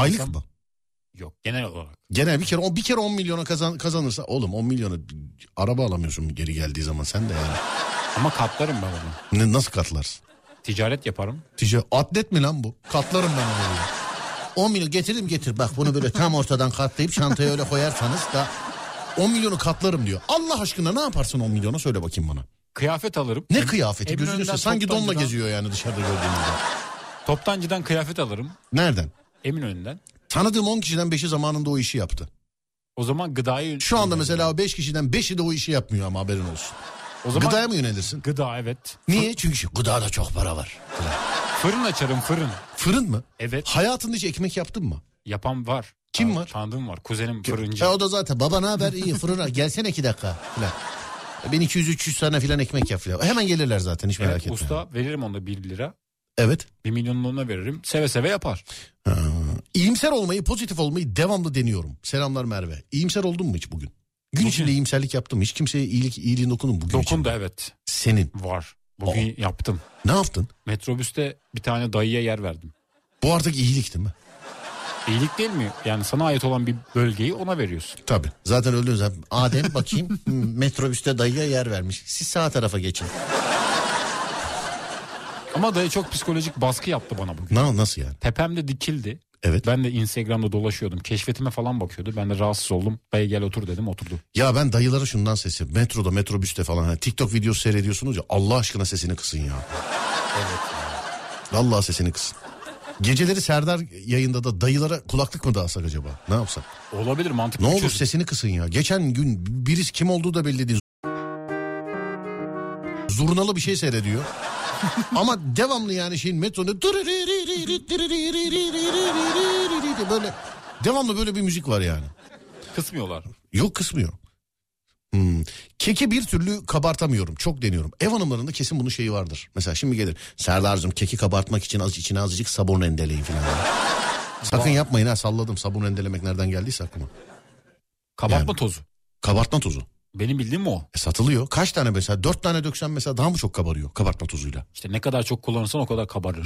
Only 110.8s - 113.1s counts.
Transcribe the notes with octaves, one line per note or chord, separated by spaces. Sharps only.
D#3 F#4
D#3 G4
G#4
F#3 G4
G#4
D#3
F#4
D#4 F4
E4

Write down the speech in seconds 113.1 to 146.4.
Zurnalı bir şey seyrediyor. Ama devamlı yani şeyin metronun böyle devamlı böyle bir müzik var yani. Kısmıyorlar. Yok kısmıyor. Hmm. Keki bir türlü kabartamıyorum. Çok deniyorum. Ev hanımlarında kesin bunun şeyi vardır. Mesela şimdi gelir. Serdar'cığım keki kabartmak için az içine azıcık sabun rendeleyin falan. Sakın yapmayın ha salladım. Sabun rendelemek nereden geldiyse aklıma. Kabartma Yani. tozu. Kabartma tozu. Benim bildiğim o. E, satılıyor. Kaç tane mesela? Dört tane döksen mesela daha mı çok kabarıyor kabartma tozuyla? İşte ne kadar çok kullanırsan o kadar kabarır.